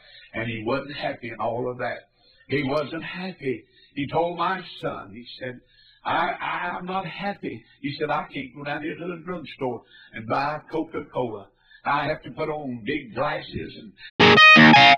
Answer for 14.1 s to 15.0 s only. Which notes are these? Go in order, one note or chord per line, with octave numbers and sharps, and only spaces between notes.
A#3 G#4
D#5
D#2
F5 G#5